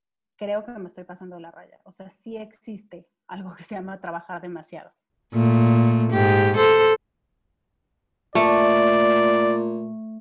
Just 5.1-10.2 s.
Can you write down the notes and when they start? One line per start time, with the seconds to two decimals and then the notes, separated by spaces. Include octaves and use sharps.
5.34 A#2 A3
6.12 G#2 G4
6.57 A4 C5
8.35 A#2 A3 D5